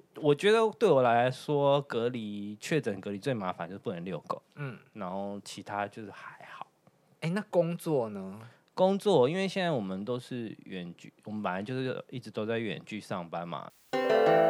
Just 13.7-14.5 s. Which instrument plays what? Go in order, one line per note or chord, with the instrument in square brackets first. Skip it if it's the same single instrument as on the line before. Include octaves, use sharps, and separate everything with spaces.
[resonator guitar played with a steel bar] C4 [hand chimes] G4 B4
[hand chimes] B4 D5
[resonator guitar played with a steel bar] A3
[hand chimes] D5 F5
[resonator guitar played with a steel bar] E3 [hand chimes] E5 G5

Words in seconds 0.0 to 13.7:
我觉得对我来说，隔离确诊隔离最麻烦就是不能遛狗，嗯，然后其他就是还好。哎，那工作呢？工作，因为现在我们都是远距，我们本来就是一直都在远距上班嘛。